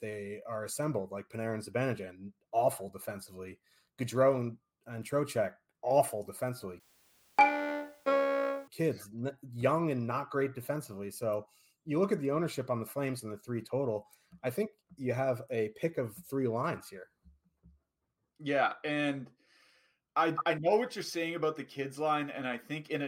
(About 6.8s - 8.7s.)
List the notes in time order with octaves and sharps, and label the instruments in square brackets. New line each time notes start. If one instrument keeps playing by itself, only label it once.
[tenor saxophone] D4 [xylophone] G#5 D7
[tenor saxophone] C#4